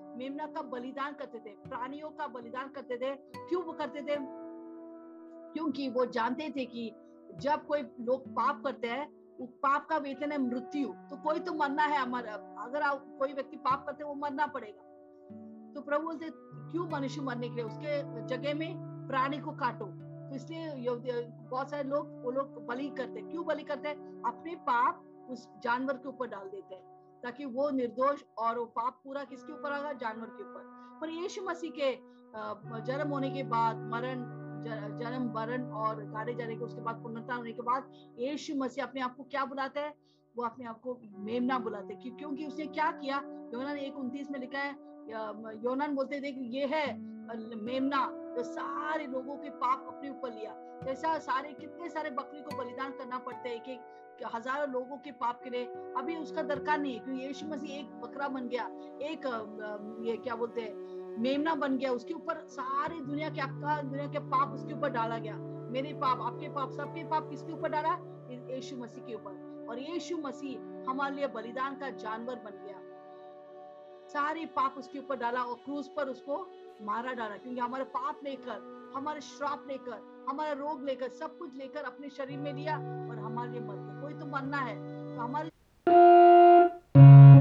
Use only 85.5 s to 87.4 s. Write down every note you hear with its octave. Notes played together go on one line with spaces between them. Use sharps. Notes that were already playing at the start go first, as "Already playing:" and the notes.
F4
C#3